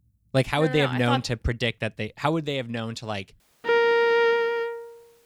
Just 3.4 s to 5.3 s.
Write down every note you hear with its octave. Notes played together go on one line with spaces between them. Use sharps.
A#4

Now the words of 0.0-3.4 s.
Like how No, would they no, have I known thought- to predict that they? How would they have known to like